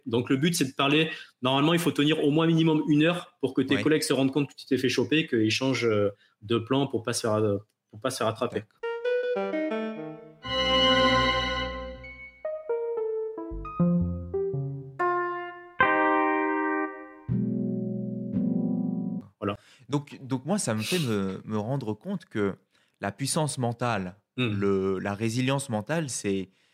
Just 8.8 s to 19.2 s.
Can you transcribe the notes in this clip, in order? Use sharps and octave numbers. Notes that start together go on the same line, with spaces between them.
A#4
B4
B4
G3
D#4
A3
D#3
B1 C4 C5 C6 F#6 B6
C#7
D#5
A#4
A4
E4
G1
D#6
F3
F2
G4
C#3
F4
D#4 G4 C5
B2 E3 F#3 G#3
F3 G3 A3 B3 C4